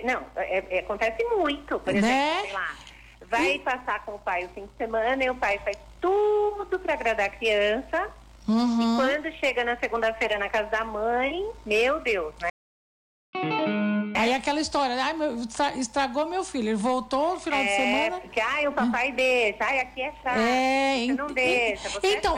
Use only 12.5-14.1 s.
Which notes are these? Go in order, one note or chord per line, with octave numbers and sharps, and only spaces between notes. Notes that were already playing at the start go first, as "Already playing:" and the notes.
F#4
D#3
A4
D#4
G#3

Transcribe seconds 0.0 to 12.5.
Não, é- é- acontece muito. Por exemplo, Né? sei lá, vai passar com o pai o fim de semana e o pai faz tudo para agradar a criança. Uhum. Quando chega na segunda-feira na casa da mãe, meu Deus, né?